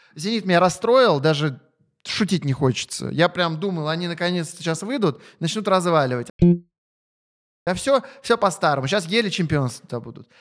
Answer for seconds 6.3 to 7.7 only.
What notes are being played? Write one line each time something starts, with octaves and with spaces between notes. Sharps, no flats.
F3